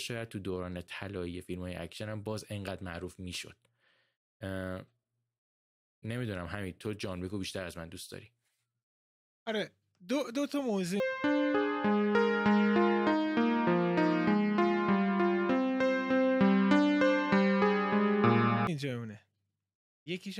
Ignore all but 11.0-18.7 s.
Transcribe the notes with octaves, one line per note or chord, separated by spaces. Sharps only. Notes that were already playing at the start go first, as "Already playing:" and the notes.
Already playing: C5
D4
G#4
G#3
A#4
G#3
F4
D#4
A#3
F3
D#4
G#3
F4
G3
F4
C4
C5
C4
G3
D4
C5
G3
G#4
G#3
A#2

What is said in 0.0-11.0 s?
شاید تو دوران طلایی فیلم های اکشن هم باز انقدر معروف می‌شد. نمی‌دونم همین تو جان ویکو بیشتر از من دوست داری. آره دو, دو تا موضوع